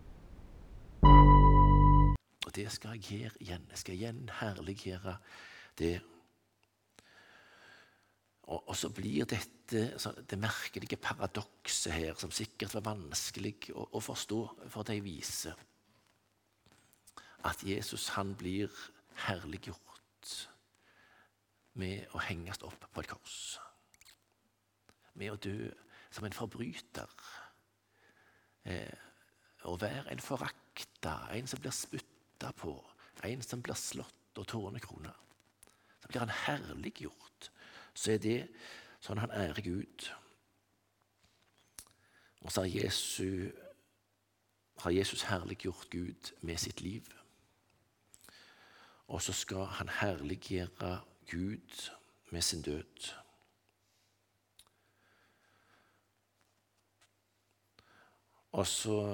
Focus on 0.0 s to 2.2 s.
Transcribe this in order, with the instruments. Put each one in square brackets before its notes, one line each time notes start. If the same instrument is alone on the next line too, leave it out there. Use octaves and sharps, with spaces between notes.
[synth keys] G1 B5